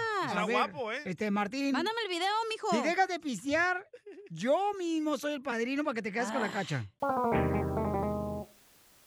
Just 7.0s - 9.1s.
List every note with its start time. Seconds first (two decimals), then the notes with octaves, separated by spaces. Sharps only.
7.02 C#4
7.09 C4
7.17 B3
7.24 A#3
7.32 E2 C3 D#3 G3 A3
7.54 G#3
7.77 A3
7.85 G#3
7.94 G3
8.03 G#3